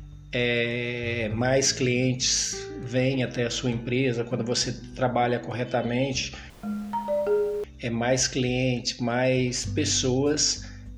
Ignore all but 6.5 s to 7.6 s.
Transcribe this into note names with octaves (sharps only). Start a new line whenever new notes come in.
G#3
A#5
D5
G#4